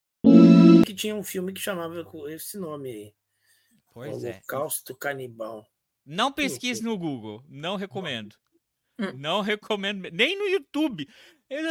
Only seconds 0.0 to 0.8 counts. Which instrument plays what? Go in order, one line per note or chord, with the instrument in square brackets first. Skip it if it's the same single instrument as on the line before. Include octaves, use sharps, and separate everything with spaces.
[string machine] F3 E4 E6 [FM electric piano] A3 A#3 C#4